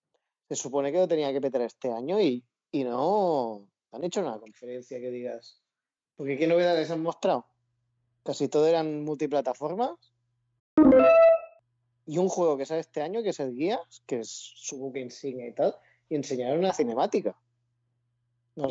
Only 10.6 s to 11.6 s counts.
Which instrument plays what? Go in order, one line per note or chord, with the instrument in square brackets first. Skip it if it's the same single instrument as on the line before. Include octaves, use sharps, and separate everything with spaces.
[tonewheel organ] D#4
C4
C5
E5